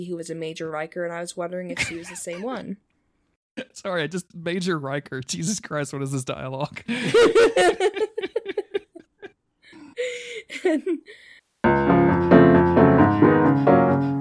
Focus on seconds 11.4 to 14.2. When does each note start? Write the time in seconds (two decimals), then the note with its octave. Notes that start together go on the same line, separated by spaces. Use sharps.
11.64 C#2
11.87 C#3 F3
12.09 F2
12.31 C#3 F3 A3 C4
12.54 F2
12.76 C#3 F#3 A3 C4
12.98 G#2
13.22 D#3 G#3 B3 D#4
13.44 C#3
13.67 F#3 A#3 C#4 F4
13.88 C#3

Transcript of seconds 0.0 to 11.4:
who was a Major Riker, and I was wondering if she was the same one. Sorry, I just Major Riker. Jesus Christ, what is this dialogue? and